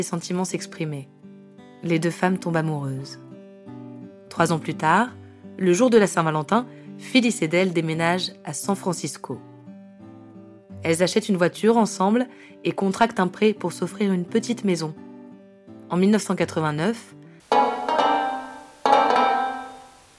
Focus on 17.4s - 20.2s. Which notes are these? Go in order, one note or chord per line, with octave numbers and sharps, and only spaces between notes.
B3 C#4
D#4
C4 D4
C#4
C4 D4
B3
C4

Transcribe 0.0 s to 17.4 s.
sentiments s'exprimer. Les deux femmes tombent amoureuses. Trois ans plus tard, le jour de la Saint-Valentin, Phyllis et Dell déménagent à San Francisco. Elles achètent une voiture ensemble et contractent un prêt pour s'offrir une petite maison en 1989,